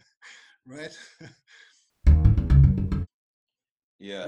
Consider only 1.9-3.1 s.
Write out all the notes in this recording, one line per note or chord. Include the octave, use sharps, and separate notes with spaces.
D#2
A2
E2
C#2
F#2
F#2
F2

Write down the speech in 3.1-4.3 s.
Yeah.